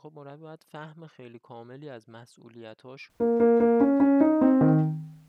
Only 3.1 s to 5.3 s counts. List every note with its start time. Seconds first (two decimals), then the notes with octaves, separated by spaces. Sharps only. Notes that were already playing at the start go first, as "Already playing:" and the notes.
3.20 A#3
3.40 A#3
3.60 A#3
3.80 C#4
4.00 C#4
4.21 D#4
4.41 C4
4.61 D#3